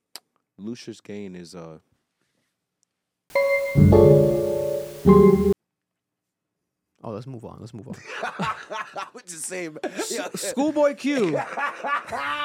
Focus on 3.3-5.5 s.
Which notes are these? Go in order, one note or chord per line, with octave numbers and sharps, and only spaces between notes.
C#5 B5 C7
G1 C2 F#2 D3 G#3
F4 G#4 A4 C#5 D5
D#2 F#3 G3 G4 G#4 C6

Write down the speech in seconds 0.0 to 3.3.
Lucius Gain is uh